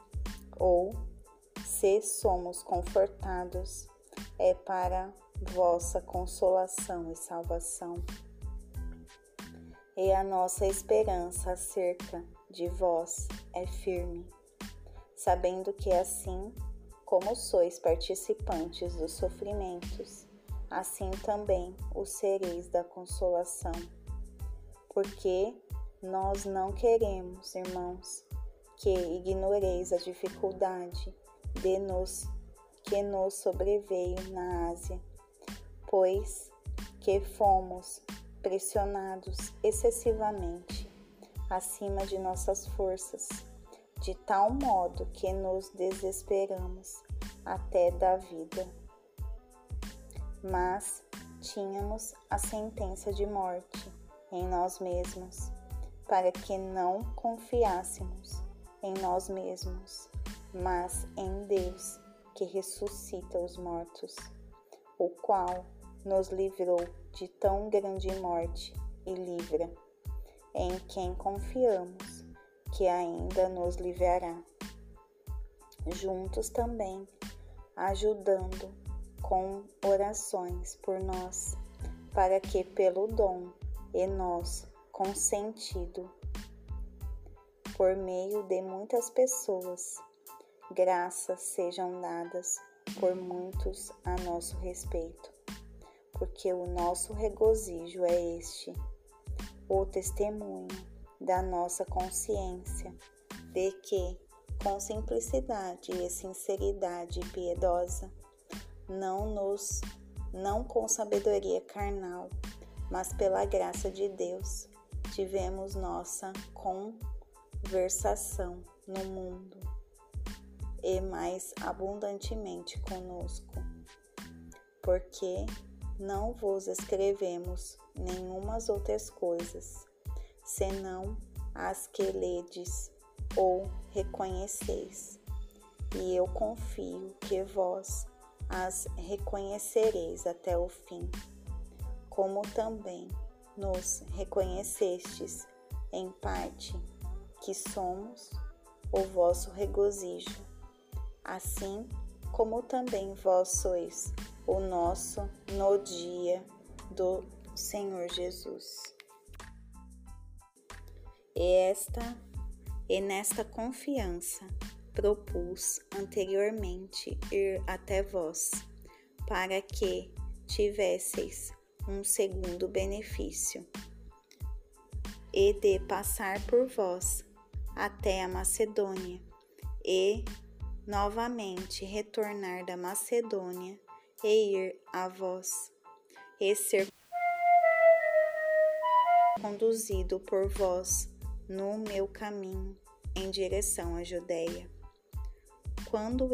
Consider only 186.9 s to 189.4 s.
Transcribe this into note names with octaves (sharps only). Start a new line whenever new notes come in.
F5
E5
D#5
D#5
D#5
B5
F5